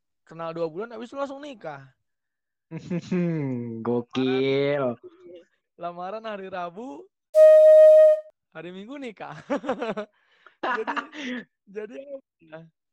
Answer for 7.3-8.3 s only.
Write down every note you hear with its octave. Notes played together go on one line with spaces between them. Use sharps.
D#5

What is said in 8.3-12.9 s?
hari Minggu nikah. jadi jadi ya,